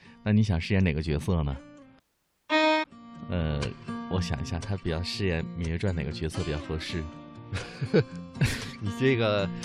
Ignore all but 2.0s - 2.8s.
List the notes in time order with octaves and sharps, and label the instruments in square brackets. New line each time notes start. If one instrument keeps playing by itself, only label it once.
[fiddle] D#4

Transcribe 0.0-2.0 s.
那你想饰演哪个角色呢？